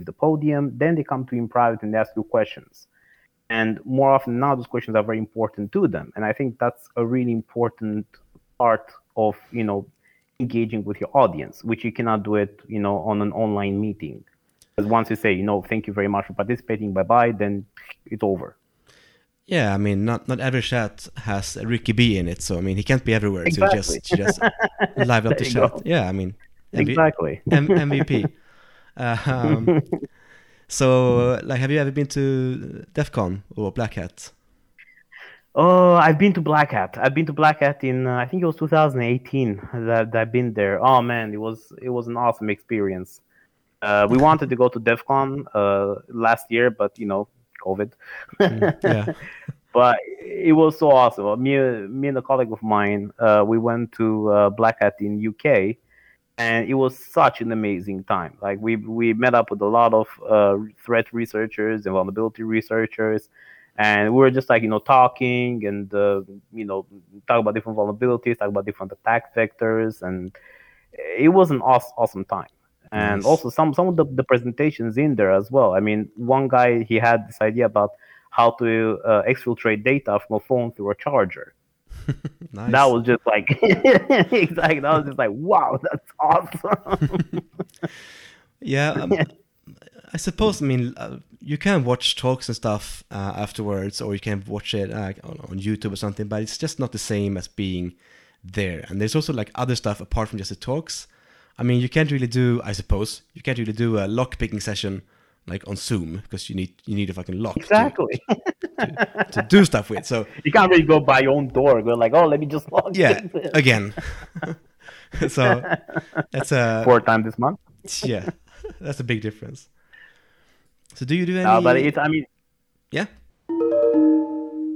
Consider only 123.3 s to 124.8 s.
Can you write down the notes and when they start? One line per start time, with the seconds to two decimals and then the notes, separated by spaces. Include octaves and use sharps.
123.49 E4
123.60 A#4
123.71 D5
123.83 A#4
123.94 D#4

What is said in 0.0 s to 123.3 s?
the podium then they come to you in private and they ask you questions. And more often now those questions are very important to them. And i think that's a really important part of you know engaging with your audience, which you cannot do it, you know, on an online meeting. Because once you say, you know, thank you very much for participating, bye bye, then it's over. Yeah, I mean, not not every chat has Ricky B in it, so I mean, he can't be everywhere. Exactly. So just just live up the chat. Go. Yeah, I mean, MV- exactly M- MVP. Uh, um, so, like, have you ever been to DEF CON or Black Hat? Oh, I've been to Black Hat. I've been to Black Hat in uh, I think it was 2018 that, that I've been there. Oh man, it was it was an awesome experience. Uh, we wanted to go to DEF CON uh, last year, but you know, COVID. Mm, yeah. but it was so awesome. Me, me and a colleague of mine, uh, we went to uh, Black Hat in UK, and it was such an amazing time. Like we we met up with a lot of uh, threat researchers and vulnerability researchers and we were just like you know talking and uh, you know talk about different vulnerabilities talk about different attack vectors and it was an awesome, awesome time and nice. also some some of the, the presentations in there as well i mean one guy he had this idea about how to uh, exfiltrate data from a phone through a charger nice. that was just like exactly that was just like wow that's awesome yeah um, I suppose. I mean, uh, you can watch talks and stuff uh, afterwards, or you can watch it uh, on, on, YouTube or something. But it's just not the same as being there. And there's also like other stuff apart from just the talks. I mean, you can't really do. I suppose you can't really do a lock picking session like on Zoom because you need you need a fucking lock exactly to, to, to, do stuff with. So you can't really go by your own door. Go like, oh, let me just lock. Yeah, again. so that's a four times this month. yeah, that's a big difference. So do you do any? No, but it's I mean, yeah.